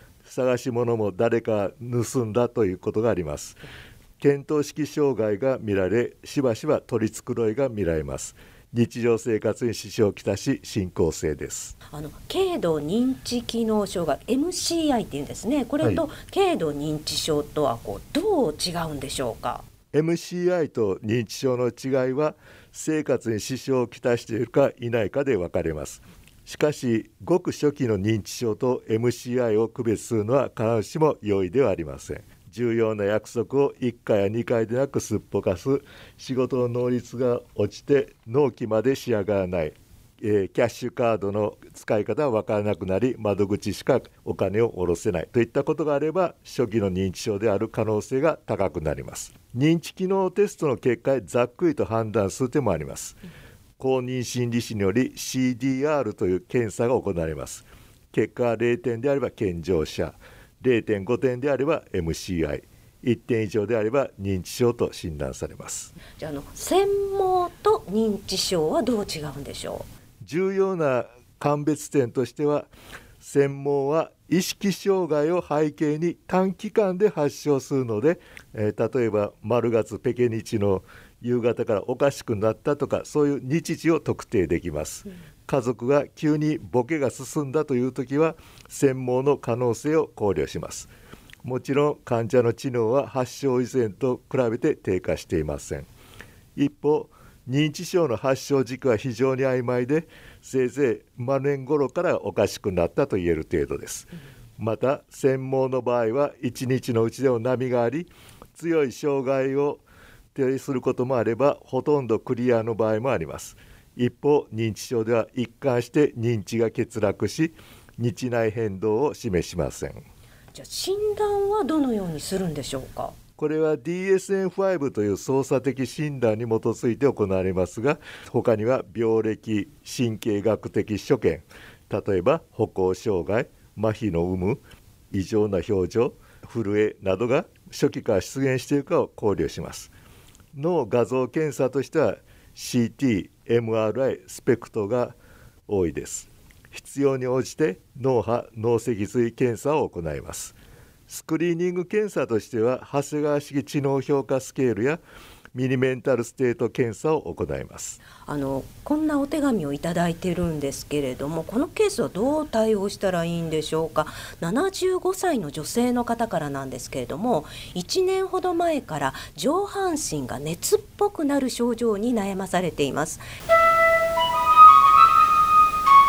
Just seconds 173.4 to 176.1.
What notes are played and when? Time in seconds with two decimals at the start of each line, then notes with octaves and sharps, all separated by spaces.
173.48 E5
174.16 B5
174.33 D#6
174.50 D#6
174.67 C#6
174.84 D#6
174.95 E6
175.07 D#6
175.18 D#6
175.86 C#6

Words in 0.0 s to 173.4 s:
探し物も誰か盗んだということがあります。見当識障害が見られしばしば取り繕いが見られます。日常生活に支障をきたし進行性ですあの軽度認知機能障害 MCI っていうんですねこれと軽度認知症とはこうどう違うんでしょうか、MCI と認知症の違いは 生活に支障をきたしているかいないかで分かれます。しかしごく初期の認知症と MCI を区別するのは必ずしも容易ではありません。重要な約束を1回や2回でなくすっぽかす 仕事の能率が落ちて納期まで仕上がらない。えー、キャッシュカードの使い方は分からなくなり窓口しかお金を下ろせないといったことがあれば初期の認知症である可能性が高くなります。認知機能テストの結果ざっくりと判断する手もあります。公認心理師により CDR という検査が行われます。結果は0点であれば健常者 0.5点であれば MCI 1点以上であれば認知症と診断されます。じゃあの専門と認知症はどう違うんでしょう？重要な鑑別点としては専門は意識障害を背景に短期間で発症するので、えー、例えば丸月ペケ日の夕方からおかしくなったとかそういう日時を特定できます、家族が急にボケが進んだという時は専門の可能性を考慮します。もちろん患者の知能は発症以前と比べて低下していません。一方認知症の発症時期は非常に曖昧でせいぜい真年頃からおかしくなったと言える程度です。また専門の場合は1日のうちでも波があり 強い障害を提することもあればほとんどクリアの場合もあります。一方認知症では一貫して認知が欠落し日内変動を示しません。じゃあ診断はどのようにするんでしょうか？これは DSM-5 という操作的診断に基づいて行われますが 他には病歴神経学的所見例えば歩行障害麻痺の有無異常な表情震えなどが初期から出現しているかを考慮します。脳画像検査としては CT、MRI、スペクトが 多いです。必要に応じて脳波脳脊髄検査を行います。スクリーニング検査としては長谷川式知能評価スケールやミニメンタルステート検査を行います。あのこんなお手紙をいただいてるんですけれどもこのケースはどう対応したらいいんでしょうか？75歳の女性の方からなんですけれども 1年ほど前から上半身が熱っぽくなる症状に悩まされています。